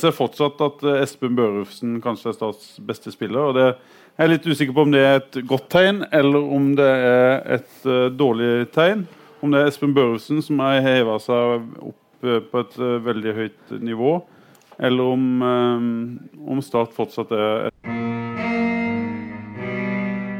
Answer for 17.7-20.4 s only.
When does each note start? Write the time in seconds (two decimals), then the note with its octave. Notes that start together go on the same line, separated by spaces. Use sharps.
17.85 A#2
18.36 F#2 A#3
18.82 G#2
19.55 B2 G3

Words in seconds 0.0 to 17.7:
ser fortsatt at eh, Espen Børufsen kanskje er Starts beste spiller. og det jeg er litt usikker på om det er et godt tegn, eller om det er et uh, dårlig tegn. Om det er Espen Børresen som har heva seg opp uh, på et uh, veldig høyt nivå, eller om, om Start fortsatt er